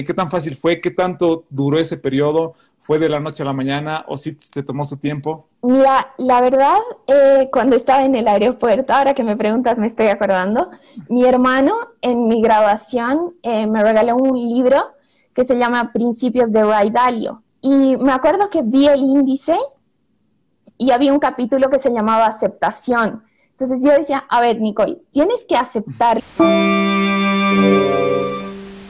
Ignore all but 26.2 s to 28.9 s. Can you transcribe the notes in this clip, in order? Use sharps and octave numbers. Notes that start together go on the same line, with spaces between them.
G3 E4 D6
G2 C#3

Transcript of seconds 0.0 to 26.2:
¿Qué tan fácil fue? ¿Qué tanto duró ese periodo? ¿Fue de la noche a la mañana o si sí te tomó su tiempo? Mira, la verdad, eh, cuando estaba en el aeropuerto, ahora que me preguntas, me estoy acordando, mi hermano en mi graduación eh, me regaló un libro que se llama Principios de Ray Dalio. Y me acuerdo que vi el índice y había un capítulo que se llamaba aceptación entonces yo decía, a ver, Nicole, tienes que aceptar